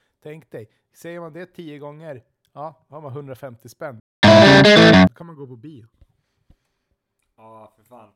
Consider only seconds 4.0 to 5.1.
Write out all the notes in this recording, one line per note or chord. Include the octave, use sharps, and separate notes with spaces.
G#2 E4
C#3 G3
G#3
E3 A3
F#2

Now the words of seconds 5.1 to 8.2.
Då kan man gå på bio. Ja, för fan.